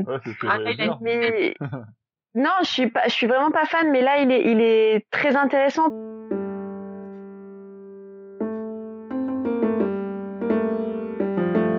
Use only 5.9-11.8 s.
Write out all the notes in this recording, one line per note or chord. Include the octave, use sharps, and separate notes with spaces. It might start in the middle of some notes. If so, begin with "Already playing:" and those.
Already playing: A3
G3
A3
C4
C4
A#3
A3
G3
A#3
A3
G3
F3
A3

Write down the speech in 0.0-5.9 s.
ouais, ah, mais non, je suis pas, je suis vraiment pas fan, mais là il est, il est très intéressant